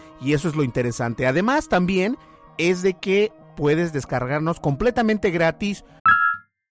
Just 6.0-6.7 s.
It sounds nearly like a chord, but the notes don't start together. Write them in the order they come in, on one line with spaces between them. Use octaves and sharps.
E6 G#6 F6